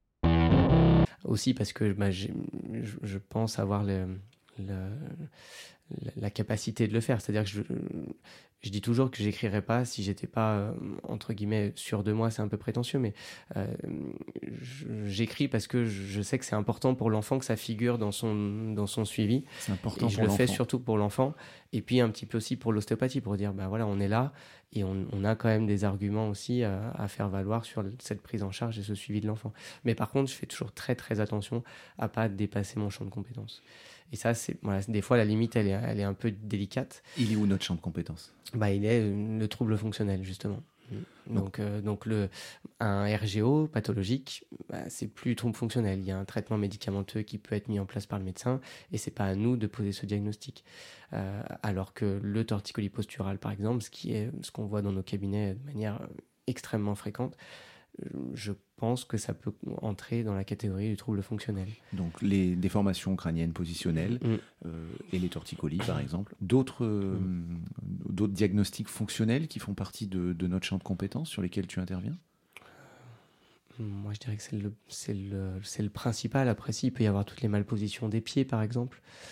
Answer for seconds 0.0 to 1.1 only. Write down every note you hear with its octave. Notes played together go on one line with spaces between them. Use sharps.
E2
G1 F2 C#3
C2 E3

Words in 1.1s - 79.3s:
aussi parce que bah, je, je, pense avoir le, le, la capacité de le faire. C'est-à-dire que je, je dis toujours que j'écrirais pas si j'étais pas euh, entre guillemets sûr de moi c'est un peu prétentieux mais euh, j'écris parce que je sais que c'est important pour l'enfant que ça figure dans son dans son suivi. C'est important et je le fais surtout pour l'enfant. Et puis un petit peu aussi pour l'ostéopathie pour dire ben voilà on est là et on, on a quand même des arguments aussi à, à, faire valoir sur cette prise en charge et ce suivi de l'enfant. Mais par contre je fais toujours très très attention à pas dépasser mon champ de compétences et ça, c'est voilà, des fois la limite, elle est, elle est un peu délicate. Il est où notre champ de compétences? Bah, il est euh, le trouble fonctionnel justement. Donc, euh, donc le, un RGO pathologique, bah, c'est plus trouble fonctionnel. Il y a un traitement médicamenteux qui peut être mis en place par le médecin et c'est pas à nous de poser ce diagnostic. Euh, alors que le torticolis postural, par exemple, ce qui est ce qu'on voit dans nos cabinets de manière extrêmement fréquente, je pense que ça peut entrer dans la catégorie du trouble fonctionnel. Donc les déformations crâniennes positionnelles mm. euh, et les torticolis par exemple. D'autres euh, mm. d'autres diagnostics fonctionnels qui font partie de, de, notre champ de compétences sur lesquels tu interviens? Moi je dirais que c'est le, le, le, principal. Après si, il peut y avoir toutes les malpositions des pieds par exemple.